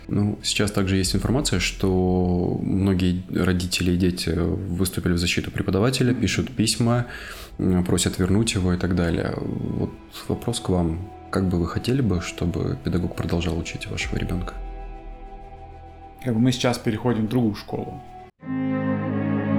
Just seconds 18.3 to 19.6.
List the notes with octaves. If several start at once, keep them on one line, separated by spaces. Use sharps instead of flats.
G#2 D#3 G#3 C4
C#4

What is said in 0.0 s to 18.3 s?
Ну, сейчас также есть информация, что многие родители и дети выступили в защиту преподавателя, пишут письма, просят вернуть его и так далее. Вот вопрос к вам. Как бы вы хотели бы, чтобы педагог продолжал учить вашего ребенка? как бы мы сейчас переходим в другую школу.